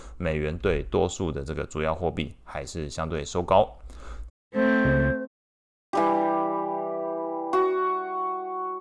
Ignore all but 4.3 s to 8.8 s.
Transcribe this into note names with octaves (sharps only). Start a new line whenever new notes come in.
A3 C4 C5
C#2
E3 G3 G4
F#4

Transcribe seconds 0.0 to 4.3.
美元对多数的这个主要货币还是相对收高。